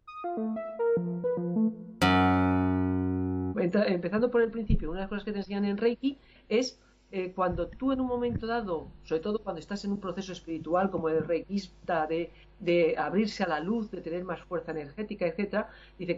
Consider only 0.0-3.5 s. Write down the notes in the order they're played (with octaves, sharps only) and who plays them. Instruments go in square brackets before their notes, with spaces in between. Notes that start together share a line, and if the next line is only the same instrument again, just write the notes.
[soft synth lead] D#6
F4
A3
E5
A#4
F3
B4
F3
A3
[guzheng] F#2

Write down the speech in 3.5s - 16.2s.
empezando por el principio, una de las cosas que te enseñan en Reiki es eh, cuando tú en un momento dado, sobre todo cuando estás en un proceso espiritual como el reikista, de, abrirse a la luz, de tener más fuerza energética, etcétera, dice